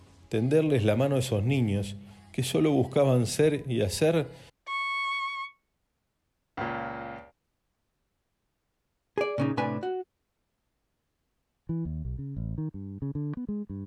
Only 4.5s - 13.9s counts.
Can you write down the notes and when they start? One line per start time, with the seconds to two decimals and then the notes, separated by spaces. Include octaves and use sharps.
4.68 C#6
6.57 C#2 A#2
9.18 G#4 D5
9.38 A#2 C#3 D#4
9.57 A2 C3 D4 B4 G#5
9.83 F#4
11.69 E3
11.85 D#2
12.05 B1
12.18 C#3
12.37 A1
12.58 D#3
12.74 G2
13.02 C#3
13.15 D3
13.37 B3
13.49 G#3
13.70 G2